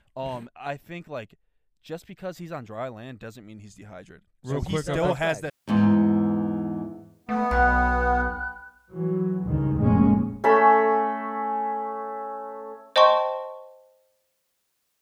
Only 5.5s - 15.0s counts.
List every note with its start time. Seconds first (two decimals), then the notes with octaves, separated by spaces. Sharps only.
5.68 E2 G#2 E3
7.29 A3 B3
7.51 B1 G5 B5 F#6
8.91 E3 F#3
9.45 C#2 G2 D#3
9.77 F1 A#1 G#3 A#3 C#4
10.44 A3 C#4 A4 B5
12.96 C5 D#5 G5 A5 C6 C#6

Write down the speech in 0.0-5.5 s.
Um, I think like just because he's on dry land doesn't mean he's dehydrated. Real so he quick still about has that.